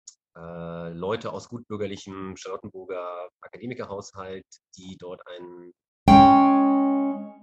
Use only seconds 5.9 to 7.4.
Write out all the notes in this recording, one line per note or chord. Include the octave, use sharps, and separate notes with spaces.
G#3 C#4 G5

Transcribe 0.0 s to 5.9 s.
äh, Leute aus gutbürgerlichem Charlottenburger Akademikerhaushalt, die dort ein